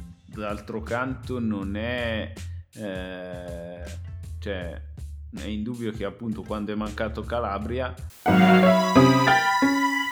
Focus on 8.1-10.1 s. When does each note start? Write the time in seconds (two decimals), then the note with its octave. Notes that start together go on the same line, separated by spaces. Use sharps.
8.26 G#1 F#3 F5 F#5
8.63 C#5 E5 B5
8.95 C3 C#4 D#6
9.27 G5 F6 A6
9.62 C#4